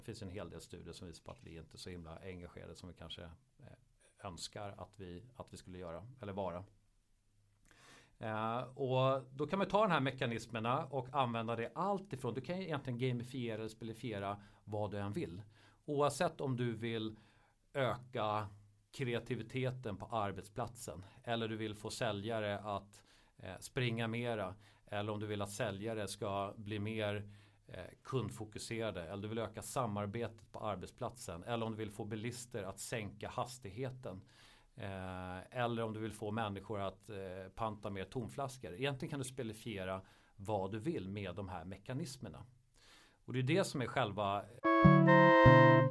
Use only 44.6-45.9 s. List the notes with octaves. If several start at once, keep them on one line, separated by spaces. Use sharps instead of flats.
E4 C#5
D3 F#3
C5 A#5
B2 D3